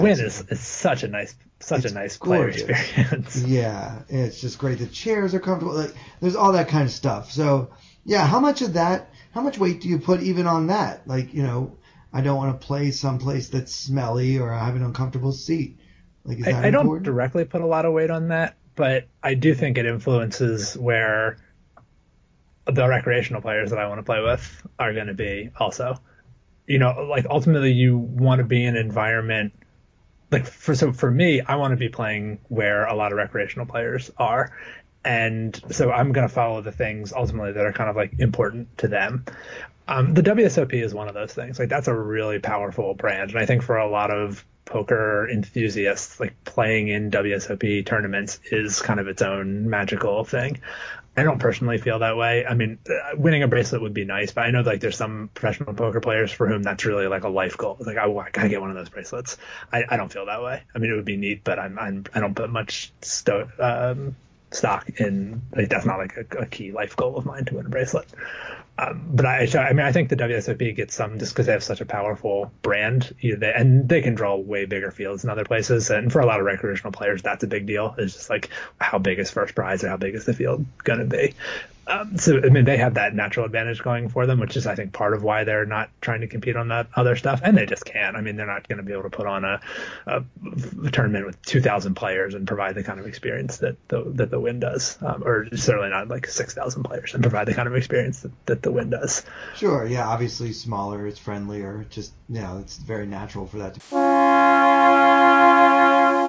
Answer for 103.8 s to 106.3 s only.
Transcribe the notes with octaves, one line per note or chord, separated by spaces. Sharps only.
C#4 F4